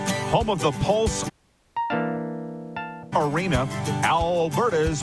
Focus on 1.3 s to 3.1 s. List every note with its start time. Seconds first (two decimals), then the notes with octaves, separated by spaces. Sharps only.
1.77 A#5
1.90 E3 A#3 D4 F5 A5
2.76 F5 A5